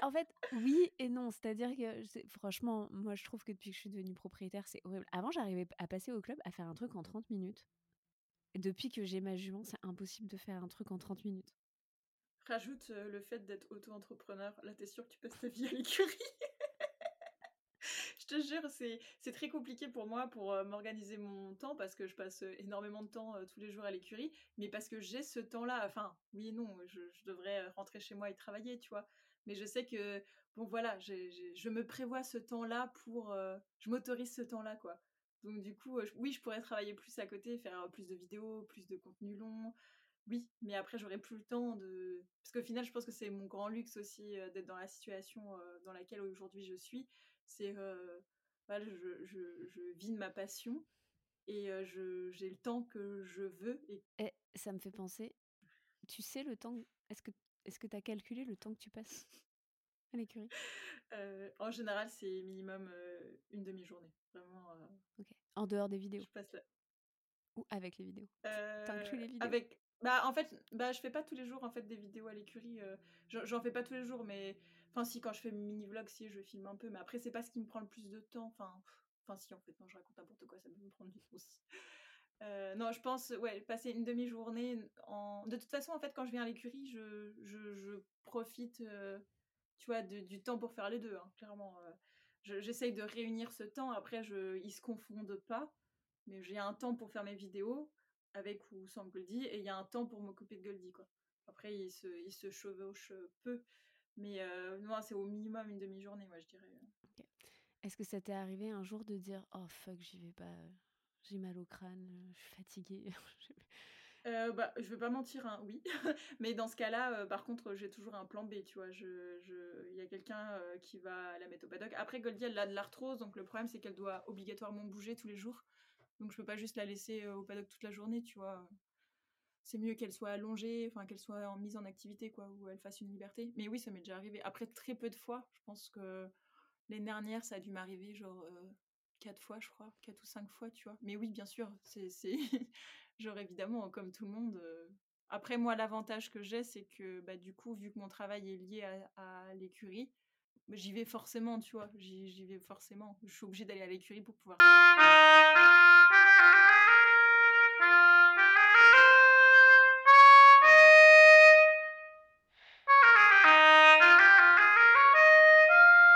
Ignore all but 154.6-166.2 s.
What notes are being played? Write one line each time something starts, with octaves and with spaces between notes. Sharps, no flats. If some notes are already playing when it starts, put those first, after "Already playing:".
Already playing: F4
D#4
F4
G4
G4
F4
G4
G#4
A#4
A#4
F4
G4
G#4
A#4
C5
C#5
D#5
C#5
A#4
G#4
G4
D#4
F4
G4
F4
G#4
A#4
C#5
D#5
F5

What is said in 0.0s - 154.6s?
en fait, oui et non. C'est-à-dire que, franchement, moi, je trouve que depuis que je suis devenue propriétaire, c'est horrible. Avant, j'arrivais à passer au club à faire un truc en 30 minutes. Et depuis que j'ai ma jument, c'est impossible de faire un truc en 30 minutes. Rajoute euh, le fait d'être auto-entrepreneur. Là, t'es sûr que tu passes ta vie à l'écurie? je te jure, c'est très compliqué pour moi pour euh, m'organiser mon temps parce que je passe euh, énormément de temps tous les jours à l'écurie, mais parce que j'ai ce temps-là. Enfin, oui et non, je, devrais rentrer chez moi et travailler, tu vois. Mais je sais que, bon, voilà, je me prévois ce temps-là pour. je m'autorise ce temps-là, quoi. Donc, du coup, oui, je pourrais travailler plus à côté, faire plus de vidéos, plus de contenu long. Oui, mais après, j'aurais plus le temps de. Parce qu'au final, je pense que c'est mon grand luxe aussi euh, d'être dans la situation euh, dans laquelle aujourd'hui je suis. C'est. euh, voilà, je, je, je vis de ma passion et j'ai le temps que je veux. Et Et ça me fait penser, tu sais le temps, est-ce que est-ce que tu as calculé le temps que tu passes à l'écurie? En général, c'est minimum une demi-journée. Vraiment, Ok. En dehors des vidéos? je passe là. ou avec les vidéos? Euh, les vidéos? avec bah en fait bah je fais pas tous les jours en fait des vidéos à l'écurie j'en fais pas tous les jours mais enfin si quand je fais mini vlog si je filme un peu mais après c'est pas ce qui me prend le plus de temps enfin enfin si en fait non je raconte n'importe quoi ça peut me prendre du temps aussi non je pense ouais passer une demi-journée en de toute façon en fait quand je viens à l'écurie je, je, profite tu vois de- du temps pour faire les deux hein, clairement euh. Je- j'essaye de réunir ce temps après je ils se confondent pas mais j'ai un temps pour faire mes vidéos avec ou sans Goldie, et il y a un temps pour m'occuper de Goldie, quoi. Après, il se, il se chevauche peu, mais euh, non, c'est au minimum une demi-journée, moi, je dirais. Est-ce que ça t'est arrivé un jour de dire oh fuck j'y vais pas, euh, j'ai mal au crâne, euh, je suis fatiguée. Euh, bah, je vais pas mentir, hein, oui. mais dans ce cas-là, euh, par contre, j'ai toujours un plan B, tu vois. Je, je... Il y a quelqu'un euh, qui va la mettre au paddock. Après, Goldie, elle a de l'arthrose, donc le problème, c'est qu'elle doit obligatoirement bouger tous les jours. Donc, je peux pas juste la laisser euh, au paddock toute la journée, tu vois. C'est mieux qu'elle soit allongée, enfin, qu'elle soit en mise en activité, quoi, ou elle fasse une liberté. Mais oui, ça m'est déjà arrivé. Après, très peu de fois. Je pense que l'année dernière, ça a dû m'arriver, genre... euh, quatre fois, je crois, quatre ou cinq fois, tu vois. Mais oui, bien sûr, c'est, genre évidemment, comme tout le monde. euh, Après, moi, l'avantage que j'ai, c'est que bah, du coup, vu que mon travail est lié à, l'écurie, j'y vais forcément, tu vois. J'y, vais forcément. Je suis obligée d'aller à l'écurie pour pouvoir